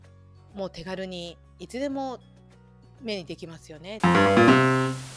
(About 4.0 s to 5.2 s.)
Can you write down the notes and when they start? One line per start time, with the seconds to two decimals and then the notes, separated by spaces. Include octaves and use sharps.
4.04 F2
4.15 G2
4.26 G2
4.37 A#2
4.48 C3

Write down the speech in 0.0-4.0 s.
もう手軽にいつでも目にできますよね。